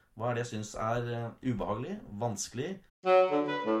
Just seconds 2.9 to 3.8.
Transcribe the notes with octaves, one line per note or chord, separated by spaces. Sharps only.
F#3
D3
B4
A2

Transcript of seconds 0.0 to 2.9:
Hva er det jeg syns er eh, ubehagelig, vanskelig,